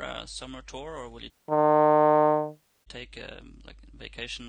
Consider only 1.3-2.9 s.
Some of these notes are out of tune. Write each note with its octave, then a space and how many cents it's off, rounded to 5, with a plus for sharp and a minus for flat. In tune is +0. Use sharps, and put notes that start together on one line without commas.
D#3 -45